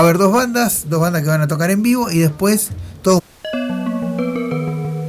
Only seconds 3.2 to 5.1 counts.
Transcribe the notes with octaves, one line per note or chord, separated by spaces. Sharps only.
D#5
B3 C#5
F#3
A#3
F3
B3 B4
B3 A#4
D#3 B4
D#3
D#3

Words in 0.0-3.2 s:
a haber dos bandas, dos bandas que van a tocar en vivo y después todo